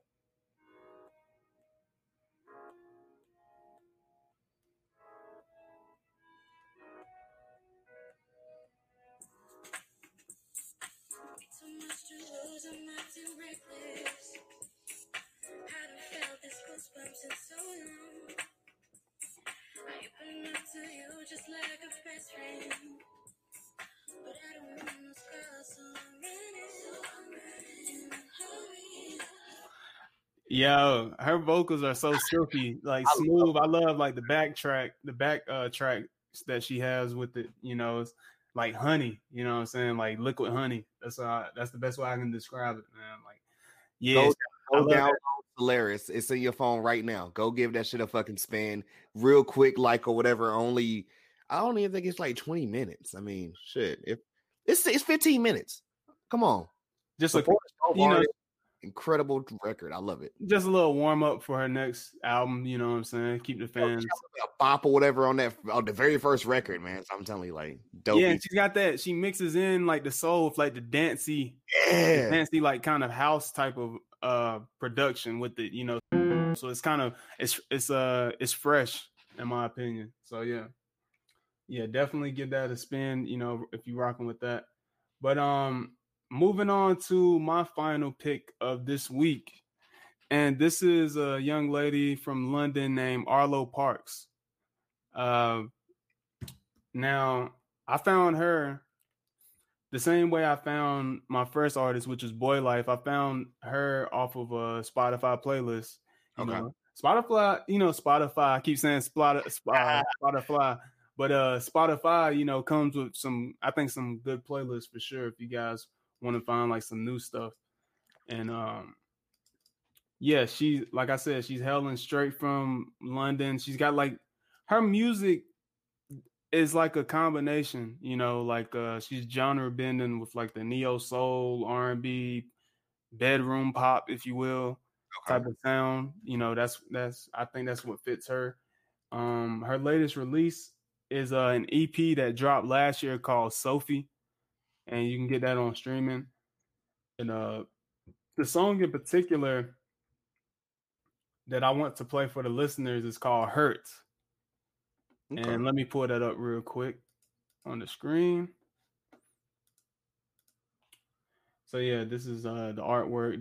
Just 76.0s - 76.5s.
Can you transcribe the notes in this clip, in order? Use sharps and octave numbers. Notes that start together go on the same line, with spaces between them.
F3
E3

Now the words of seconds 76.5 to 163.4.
So it's kind of it's it's uh it's fresh in my opinion. So yeah, yeah, definitely give that a spin, you know, if you're rocking with that. But um, moving on to my final pick of this week, and this is a young lady from London named Arlo Parks. Uh, now I found her the same way I found my first artist, which is Boy Life. I found her off of a Spotify playlist. You Okay. know, Spotify, you know, Spotify. I keep saying Spot, uh, Spotify, but uh, Spotify, you know, comes with some. I think some good playlists for sure. If you guys want to find like some new stuff, and um, yeah, she like I said, she's hailing straight from London. She's got like her music is like a combination, you know, like uh she's genre bending with like the neo soul, R and B, bedroom pop, if you will, type of sound. You know, that's that's I think that's what fits her. Um her latest release is uh, an EP that dropped last year called Sophie, and you can get that on streaming. And uh the song in particular that I want to play for the listeners is called Hurts. Okay. And let me pull that up real quick on the screen. So yeah, this is uh the artwork.